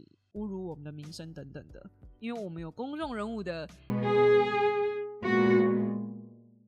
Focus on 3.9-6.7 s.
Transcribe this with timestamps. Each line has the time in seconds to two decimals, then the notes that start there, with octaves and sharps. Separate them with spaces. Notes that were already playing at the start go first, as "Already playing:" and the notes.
Already playing: B2 G#3 B3
4.04 G#4
5.22 A#2 G#3 B3 F#4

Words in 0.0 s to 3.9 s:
侮辱我们的名声等等的，因为我们有公众人物的